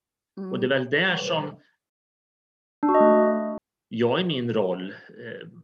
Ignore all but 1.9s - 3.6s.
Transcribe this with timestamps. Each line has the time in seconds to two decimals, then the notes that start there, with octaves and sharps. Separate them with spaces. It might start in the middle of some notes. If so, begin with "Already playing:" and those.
2.83 D4
2.89 F#4
2.95 D#5
3.00 A3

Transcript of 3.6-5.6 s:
jag i min roll eh,